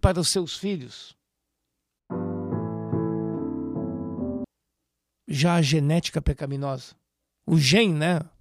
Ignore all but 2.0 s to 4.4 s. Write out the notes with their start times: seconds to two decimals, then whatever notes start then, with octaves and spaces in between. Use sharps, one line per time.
2.10 G2 F3 B3
2.51 A2 E3 A3
2.92 A2 E3 A3 E4
3.33 F2 D3 A3 E4
3.74 G1 F2 E3 A3 E4
4.16 F1 E2 C3 G3